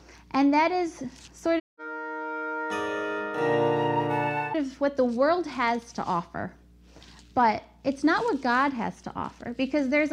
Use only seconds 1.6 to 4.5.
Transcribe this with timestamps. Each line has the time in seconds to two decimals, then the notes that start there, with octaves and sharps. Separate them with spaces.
1.79 D#4 A#4
2.70 G#2 D5 D#6
3.35 D#2 A#2 D3 A#5
4.09 F#5 A5